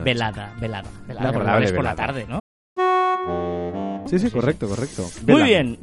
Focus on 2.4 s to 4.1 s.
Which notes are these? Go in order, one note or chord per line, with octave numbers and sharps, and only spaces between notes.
F#4
F2
G2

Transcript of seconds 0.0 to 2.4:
Velada, velada, velada. Agradable es por la tarde, ¿no?